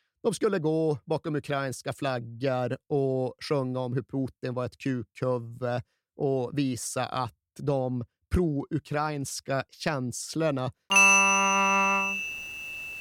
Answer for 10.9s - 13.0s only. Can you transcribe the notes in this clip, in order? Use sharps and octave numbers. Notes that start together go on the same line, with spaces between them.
G3 E7 F7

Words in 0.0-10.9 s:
De skulle gå bakom ukrainska flaggor och sjunga om hur Putin var ett kukhuvud och visa att de pro-ukrainska känslorna